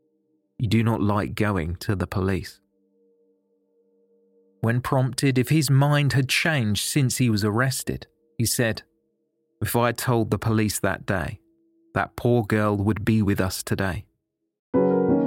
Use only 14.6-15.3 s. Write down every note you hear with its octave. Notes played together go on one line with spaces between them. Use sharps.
C#3 F#3 C#4 B4
A#4
D#3 A#3 C#4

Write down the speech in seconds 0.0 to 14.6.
You do not like going to the police. When prompted if his mind had changed since he was arrested, he said, If I had told the police that day, that poor girl would be with us today.